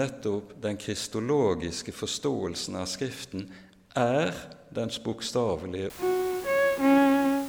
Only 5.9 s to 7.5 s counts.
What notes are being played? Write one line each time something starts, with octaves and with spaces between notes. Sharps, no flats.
F#4
C#5
C#4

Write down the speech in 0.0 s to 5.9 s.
nettopp den kristologiske forståelsen av Skriften er dens bokstavelige